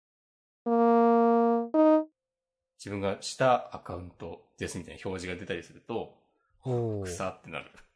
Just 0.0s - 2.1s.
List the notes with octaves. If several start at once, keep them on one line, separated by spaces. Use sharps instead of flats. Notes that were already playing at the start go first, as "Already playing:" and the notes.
A#3
D#4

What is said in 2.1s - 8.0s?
自分がしたアカウントですみたいな表示が出たりすると。草ってなる。